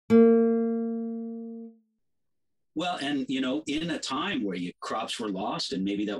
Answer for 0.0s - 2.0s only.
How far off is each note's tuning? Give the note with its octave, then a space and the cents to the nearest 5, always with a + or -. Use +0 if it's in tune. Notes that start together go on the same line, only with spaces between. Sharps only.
A#3 -30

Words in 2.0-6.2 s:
Well, and you know, in a time where your crops were lost and maybe that